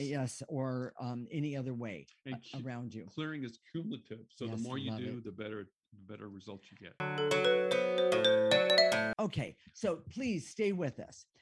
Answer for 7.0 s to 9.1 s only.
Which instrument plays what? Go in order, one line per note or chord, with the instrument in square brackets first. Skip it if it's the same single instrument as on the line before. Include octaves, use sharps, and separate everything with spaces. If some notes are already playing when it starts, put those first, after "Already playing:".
Already playing: [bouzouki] D3 F#3
[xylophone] A4
[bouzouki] F#3
[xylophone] B4
[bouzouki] B3 [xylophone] C5
[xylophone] C5
[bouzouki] A2
[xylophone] C5
[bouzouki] F#3 [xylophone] D5
[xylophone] D5
E5
[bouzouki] A2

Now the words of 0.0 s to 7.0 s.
yes, or um, any other way And cu- around you. Clearing is cumulative. So Yes, the more you do, it. the better the better results you get.